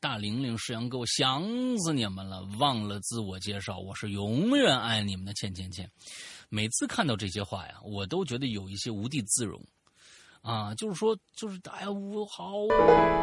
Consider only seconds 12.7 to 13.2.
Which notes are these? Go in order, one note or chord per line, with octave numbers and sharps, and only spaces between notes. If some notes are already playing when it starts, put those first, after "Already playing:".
Already playing: A3 B4 D5
E3
G#4 B4
E4